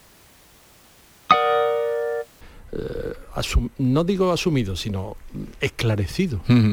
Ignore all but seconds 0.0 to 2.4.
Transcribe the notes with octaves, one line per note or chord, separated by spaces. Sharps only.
A#4 D5 F#5 D#6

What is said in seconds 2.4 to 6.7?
eh, no digo asumido, sino mm, esclarecido.